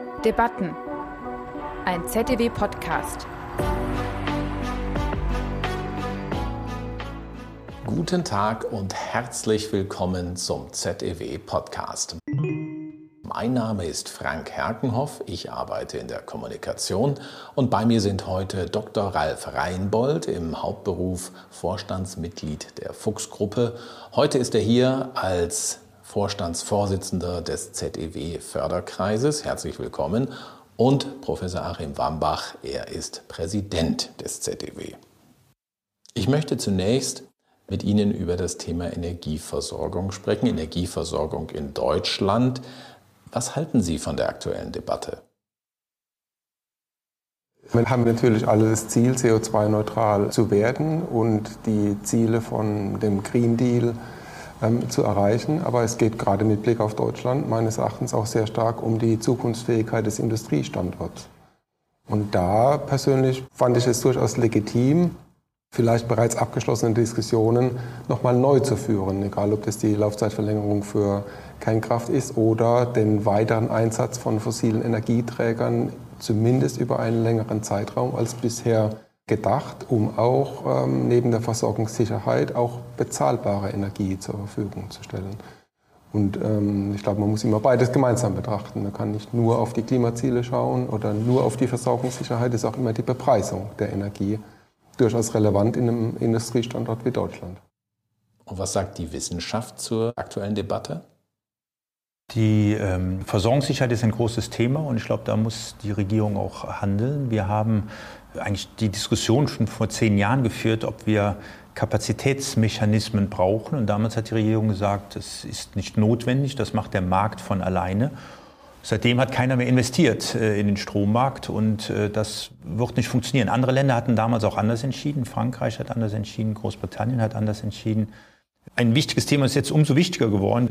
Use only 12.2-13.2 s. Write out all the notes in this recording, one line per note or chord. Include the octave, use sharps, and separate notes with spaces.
D4
C#3
D#3
F#4
D#4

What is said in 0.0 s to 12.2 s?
Debatten. Ein ZDW-Podcast. Guten Tag und herzlich willkommen zum ZEW Podcast.